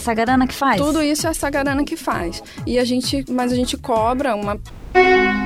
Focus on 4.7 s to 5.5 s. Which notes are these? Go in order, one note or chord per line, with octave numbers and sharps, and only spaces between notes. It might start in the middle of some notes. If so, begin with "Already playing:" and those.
C4 F#4
G#3